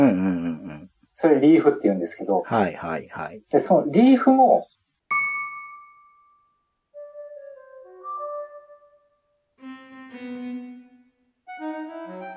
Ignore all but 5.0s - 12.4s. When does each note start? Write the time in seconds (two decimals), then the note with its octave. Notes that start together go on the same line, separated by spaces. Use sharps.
5.11 D6 C#7
6.94 D5
7.16 D5
7.35 C#5
7.55 C5
7.83 F#4
8.02 D6
8.18 D5
9.60 C4
10.11 B3
11.48 F#5
11.60 D#4
11.72 D#4
11.88 E4
12.07 F#3
12.21 G5